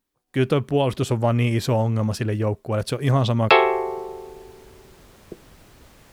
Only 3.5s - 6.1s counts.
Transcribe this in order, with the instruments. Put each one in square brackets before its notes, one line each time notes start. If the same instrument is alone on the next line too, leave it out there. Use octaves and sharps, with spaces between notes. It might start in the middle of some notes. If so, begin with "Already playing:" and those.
[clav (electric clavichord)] F#4 G4 A4 C5 E5 G#5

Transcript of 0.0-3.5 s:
kyllä tuo puolustus on vaan niin iso ongelma sille joukkueelle, että se on ihan sama,